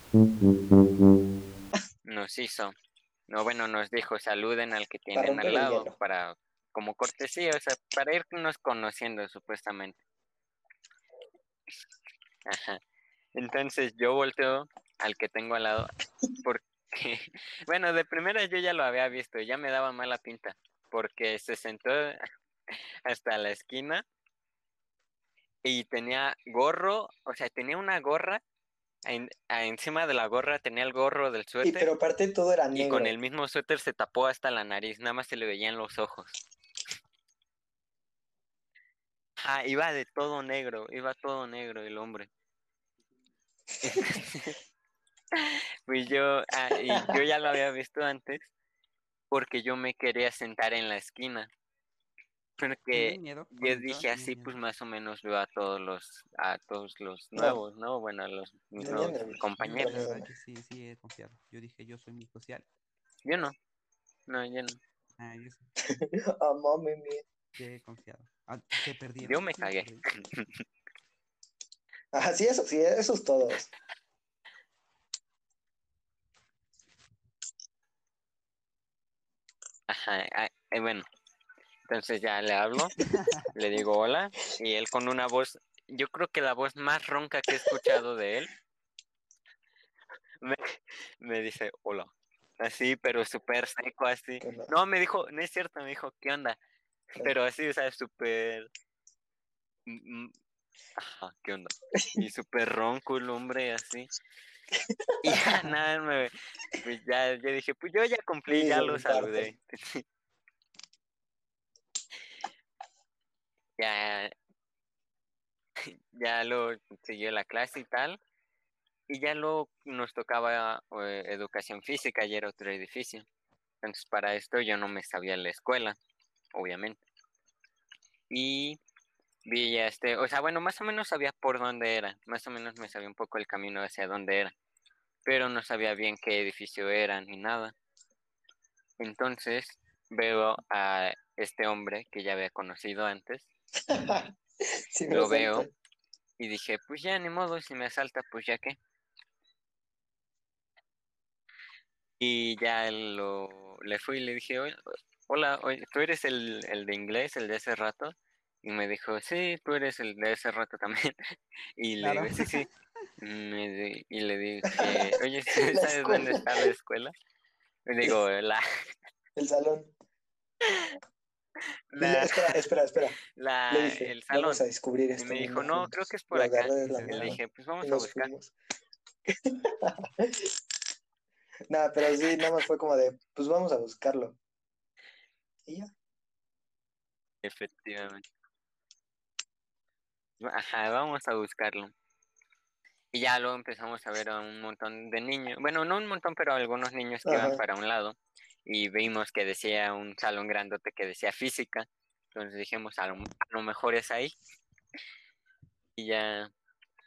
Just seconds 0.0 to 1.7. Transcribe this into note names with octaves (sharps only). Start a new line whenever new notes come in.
A2
G2
G2
G2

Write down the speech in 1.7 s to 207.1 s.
nos hizo, no, bueno, nos dijo, saluden al que tienen al lado para, como cortesía, o sea, para irnos conociendo supuestamente. Ajá. Entonces yo volteo al que tengo al lado porque, bueno, de primera yo ya lo había visto, ya me daba mala pinta, porque se sentó hasta la esquina y tenía gorro, o sea, tenía una gorra, en- encima de la gorra tenía el gorro del Y suéter pero aparte todo era y negro. con el mismo suéter se tapó hasta la nariz, nada más se le veían los ojos. Ah, iba de todo negro, iba todo negro el hombre. Pues yo, ah, y yo ya lo había visto antes porque yo me quería sentar en la esquina. Porque ¿Tienes miedo? yo dije así, ¿Tienes pues más o menos veo a todos los, a todos los nuevos, ¿no? Bueno, a los mis nuevos compañeros. sí, sí he confiado. Yo dije, yo soy muy social. Yo no, no, yo no. Ah, yo sí. Mami mía. Qué confiado. Ah, ¿Te? Yo me ¿Sí los cagué. Ah, sí, eso, sí, esos todos. Ajá, ah, eh, bueno. Entonces ya le hablo, le digo hola, y él con una voz, yo creo que la voz más ronca que he escuchado de él, me, me dice hola. Así, pero súper seco, así. No, me dijo, no es cierto, me dijo, ¿qué onda? Pero así, o sea, súper... mm, mm, Ajá, ¿qué onda? Y súper ronco el hombre, así. Y ya nada, me, pues ya, yo dije, pues yo ya cumplí, Sí, ya lo saludé. Ya, ya lo siguió la clase y tal. Y ya luego nos tocaba eh, educación física y era otro edificio. Entonces, para esto yo no me sabía la escuela, obviamente. Y vi ya este, o sea, bueno, más o menos sabía por dónde era, más o menos me sabía un poco el camino hacia dónde era, pero no sabía bien qué edificio era ni nada. Entonces veo a este hombre que ya había conocido antes Lo veo. y dije, pues ya ni modo, si me asalta, pues ya qué. Y ya lo, le fui y le dije, "Oye, hola, ¿tú eres el, el de inglés, el de hace rato? Y me dijo, sí, tú eres el de hace rato también. Y le Claro. digo, sí, sí. Me y le dije, oye, ¿sabes dónde está la escuela? Le digo, la, El salón. La, espera, espera, espera. la- Le dije, el salón. vamos a descubrir Y esto. me dijo, juntos". no, creo que es por Lo acá. Y Y le dije, pues y vamos a buscar. Nada, pero sí, nada más fue como de, pues vamos a buscarlo. Y ya. Efectivamente. Ajá, vamos a buscarlo. Y ya luego empezamos a ver a un montón de niños. Bueno, no un montón, pero algunos niños que iban Ajá. para un lado. Y vimos que decía un salón grandote que decía física. Entonces dijimos, a lo, a lo mejor es ahí. Y ya